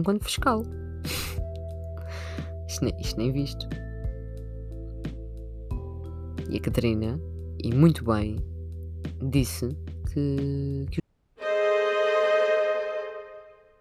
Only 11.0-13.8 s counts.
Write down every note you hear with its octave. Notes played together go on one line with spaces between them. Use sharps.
G#4 A4 C5 D#5